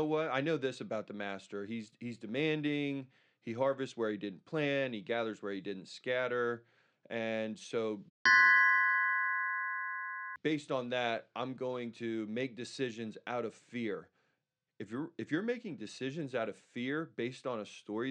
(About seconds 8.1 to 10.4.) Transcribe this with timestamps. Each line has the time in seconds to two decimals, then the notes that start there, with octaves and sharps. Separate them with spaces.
8.25 C6 F#6 G#6 A6 B6